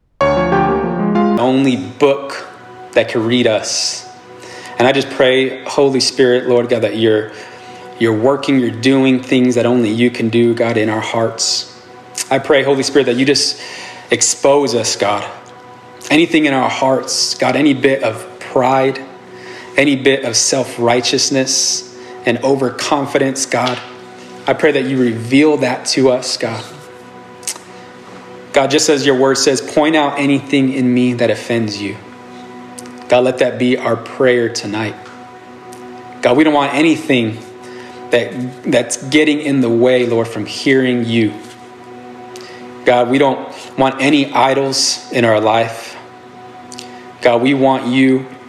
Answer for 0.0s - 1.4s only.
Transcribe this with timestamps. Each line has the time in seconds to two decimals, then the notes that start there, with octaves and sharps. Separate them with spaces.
0.21 D2 C#5 C#6
0.37 F3
0.52 D2 G4 G5
0.68 A#3
0.84 F3
0.99 G#3
1.15 G#3 F4 F5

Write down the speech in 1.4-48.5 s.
only book that can read us. And I just pray, Holy Spirit, Lord God, that you're you're working, you're doing things that only you can do, God, in our hearts. I pray, Holy Spirit, that you just expose us, God. Anything in our hearts, God, any bit of pride, any bit of self righteousness and overconfidence, God. I pray that you reveal that to us, God. God, just as your word says, point out anything in me that offends you. God, let that be our prayer tonight. God, we don't want anything that, that's getting in the way, Lord, from hearing you. God, we don't want any idols in our life. God, we want you